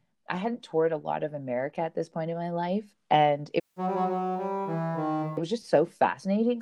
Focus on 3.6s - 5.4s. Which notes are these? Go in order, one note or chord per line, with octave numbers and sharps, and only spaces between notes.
F#3
G3
F#3
F#3
G3
E3
D#3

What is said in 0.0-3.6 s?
I hadn't toured a lot of America at this point in my life, and it